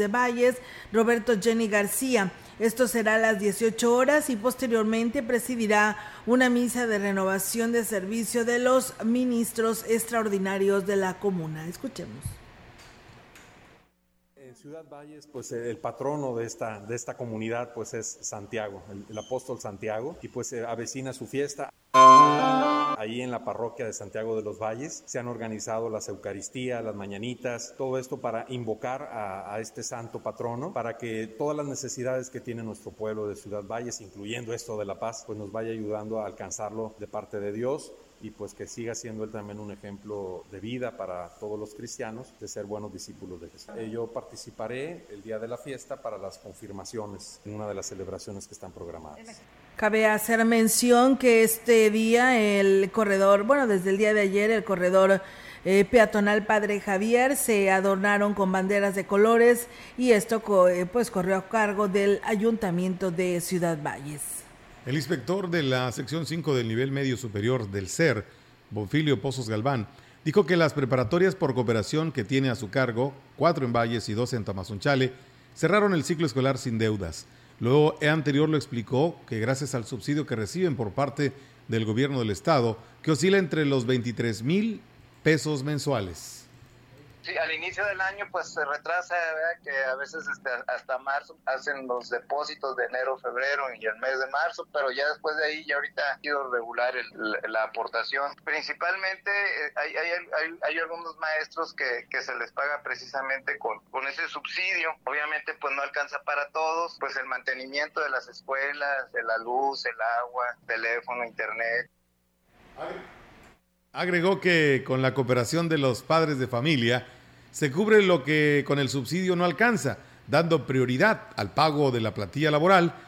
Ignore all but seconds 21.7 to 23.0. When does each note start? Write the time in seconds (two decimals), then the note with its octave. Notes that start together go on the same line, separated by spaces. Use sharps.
21.94 C3 C6
22.17 D3
22.40 C4
22.62 D4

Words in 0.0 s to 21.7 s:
de Valles, Roberto Jenny García. Esto será a las 18 horas y posteriormente presidirá una misa de renovación de servicio de los ministros extraordinarios de la comuna. Escuchemos. Ciudad Valles, pues eh, el patrono de esta, de esta comunidad pues es Santiago, el, apóstol Santiago, y pues eh, avecina su fiesta